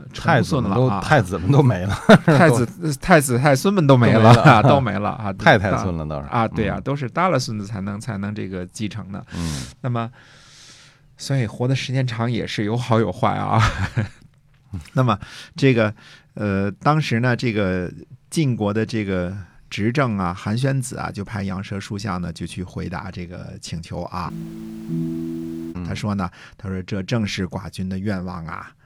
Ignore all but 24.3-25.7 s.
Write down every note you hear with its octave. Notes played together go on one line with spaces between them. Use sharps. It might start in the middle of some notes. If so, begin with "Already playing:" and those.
Already playing: E3 A3 E4
E3 B3 E4